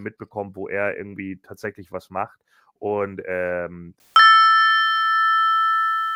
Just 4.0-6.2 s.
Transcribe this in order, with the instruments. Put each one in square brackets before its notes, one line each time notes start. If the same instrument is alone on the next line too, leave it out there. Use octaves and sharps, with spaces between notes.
[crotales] E6 A6